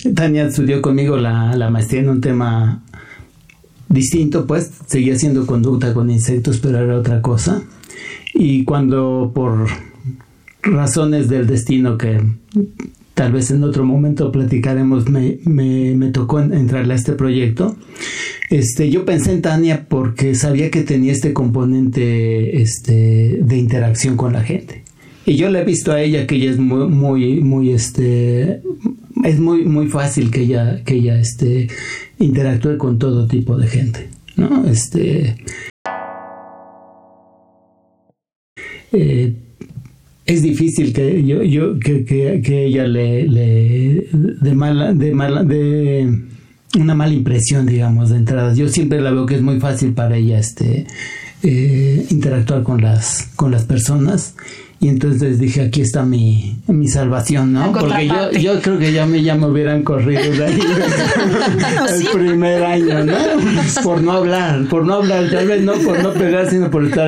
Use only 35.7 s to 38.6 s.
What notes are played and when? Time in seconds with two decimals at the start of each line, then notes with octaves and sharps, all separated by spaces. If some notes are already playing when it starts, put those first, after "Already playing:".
35.86 F#2 A2 B3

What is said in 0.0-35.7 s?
Tania estudió conmigo la, la maestría en un tema distinto, pues seguía haciendo conducta con insectos, pero era otra cosa. Y cuando por razones del destino que tal vez en otro momento platicaremos, me, me, me tocó entrarle a este proyecto. Este, yo pensé en Tania porque sabía que tenía este componente este, de interacción con la gente. Y yo le he visto a ella que ella es muy, muy, muy, este, es muy, muy fácil que ella, que ella, este, interactúe con todo tipo de gente, ¿no? Este,